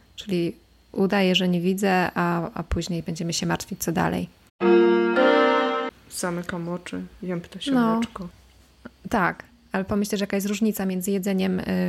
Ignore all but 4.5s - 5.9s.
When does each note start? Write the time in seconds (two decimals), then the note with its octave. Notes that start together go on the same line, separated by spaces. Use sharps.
4.61 G3 A#3 F4 A#4
5.16 C4 D4 A#4 C5 F6 A6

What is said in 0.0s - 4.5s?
czyli udaję, że nie widzę, a, a później będziemy się martwić, co dalej.